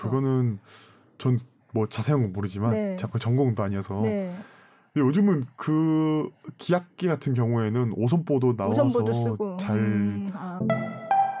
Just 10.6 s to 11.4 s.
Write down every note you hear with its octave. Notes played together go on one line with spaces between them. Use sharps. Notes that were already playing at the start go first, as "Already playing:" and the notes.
Already playing: C3 F3 A3
E5
G5